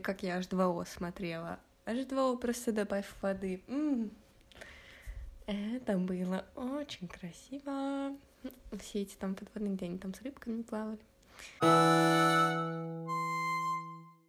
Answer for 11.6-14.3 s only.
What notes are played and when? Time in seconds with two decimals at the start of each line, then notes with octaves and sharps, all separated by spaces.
11.62 E3 D4 F#5 E6
13.08 C6